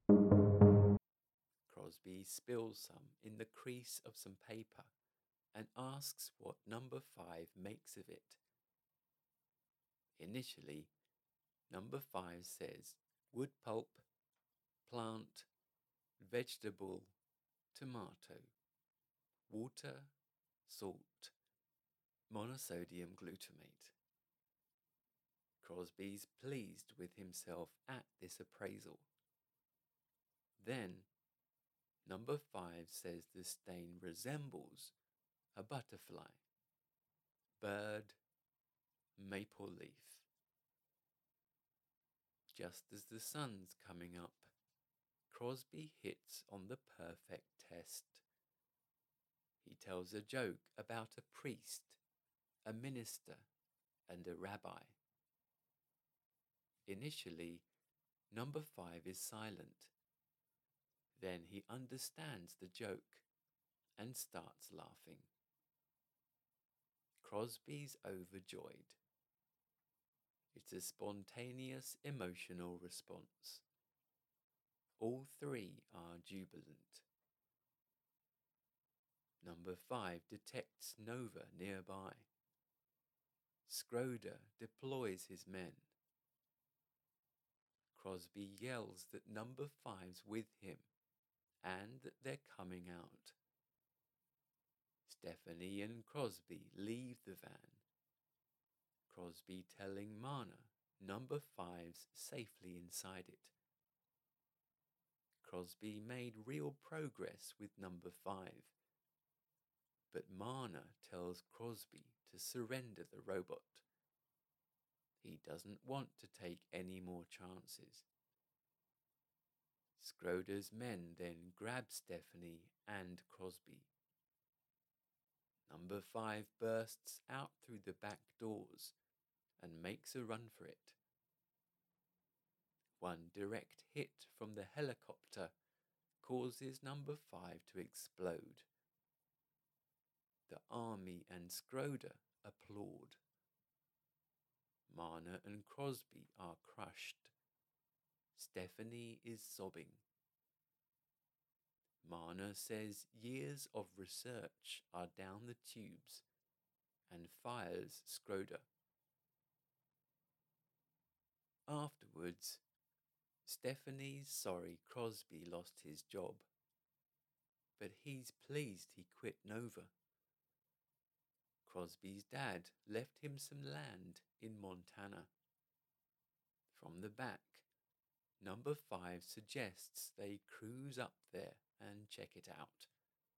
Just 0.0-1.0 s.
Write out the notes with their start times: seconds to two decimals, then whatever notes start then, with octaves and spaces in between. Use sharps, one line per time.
0.09 G#2
0.31 G#2
0.61 G#2